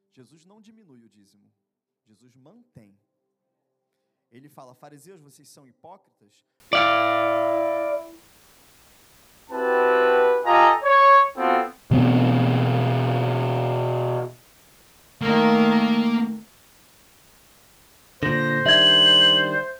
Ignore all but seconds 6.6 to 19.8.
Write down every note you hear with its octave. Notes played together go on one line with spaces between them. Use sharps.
E4 D5 F5
C4 E4 F#4 G4 B4 A5
F4 G4 A4 D#5 G#5 A#5
C#5
B3 C4 F4 F#4 A4
B2 E3 B3 C4
D#3 A3 A#3 A#4
A#2 D3 C5 A#6
D#3 G3 D4 E5 G#6 F#7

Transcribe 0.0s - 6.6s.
Jesus não diminui o dízimo, Jesus mantém. Ele fala: fariseus, vocês são hipócritas,